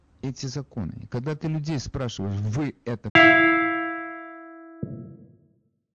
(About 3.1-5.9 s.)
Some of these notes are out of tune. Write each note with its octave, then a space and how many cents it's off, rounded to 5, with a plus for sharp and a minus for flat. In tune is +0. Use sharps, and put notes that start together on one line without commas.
E4 +0 F5 +0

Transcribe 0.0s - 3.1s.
эти законы. И когда ты людей спрашиваешь, вы это